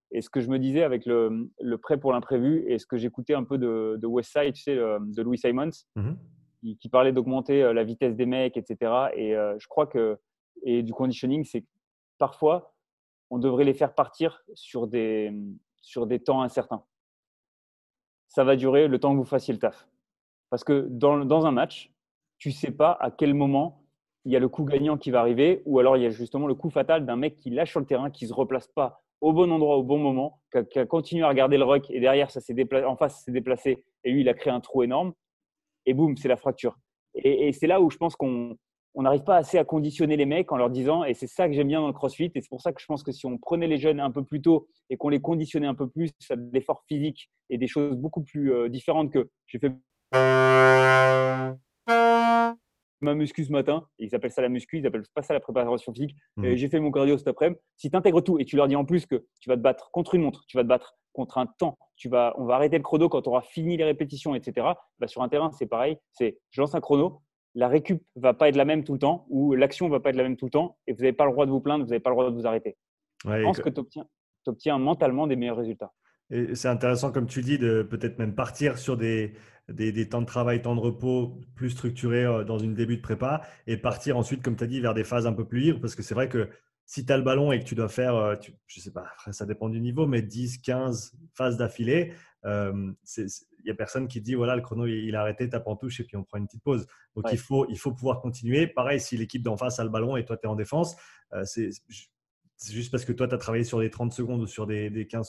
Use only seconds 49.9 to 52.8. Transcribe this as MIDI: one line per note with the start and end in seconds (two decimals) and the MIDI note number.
50.14 51.49 48
51.89 52.47 58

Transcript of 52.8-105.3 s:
ma muscu ce matin, ils appellent ça la muscu, ils appellent pas ça la préparation physique, mmh. j'ai fait mon cardio cet après-midi, si tu intègres tout et tu leur dis en plus que tu vas te battre contre une montre, tu vas te battre contre un temps, tu vas, on va arrêter le chrono quand on aura fini les répétitions, etc. Bah, sur un terrain, c'est pareil, c'est je lance un chrono, la récup va pas être la même tout le temps ou l'action va pas être la même tout le temps et vous n'avez pas le droit de vous plaindre, vous n'avez pas le droit de vous arrêter. je pense que, tu obtiens, mentalement des meilleurs résultats. C'est intéressant, comme tu dis, de peut-être même partir sur des, des, temps de travail, temps de repos plus structurés euh, dans une début de prépa et partir ensuite, comme tu as dit, vers des phases un peu plus libres parce que c'est vrai que si tu as le ballon et que tu dois faire, euh, je ne sais pas, ça dépend du niveau, mais 10, 15 phases d'affilée, euh, il n'y a personne qui dit voilà, le chrono il, a arrêté, tape en touche et puis on prend une petite pause. Donc il, faut, il faut pouvoir continuer. Pareil, si l'équipe d'en face a le ballon et toi tu es en défense, euh, c'est juste parce que toi tu as travaillé sur des 30 secondes ou sur des, 15